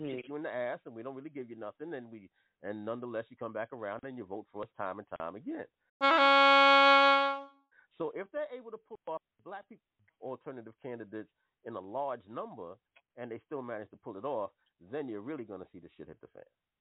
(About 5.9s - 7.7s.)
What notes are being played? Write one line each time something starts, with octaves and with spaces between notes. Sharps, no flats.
C#4
E4
C#4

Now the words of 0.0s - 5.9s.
Mhm. Kick you in the ass, and we don't really give you nothing, and we and nonetheless you come back around and you vote for us time and time again.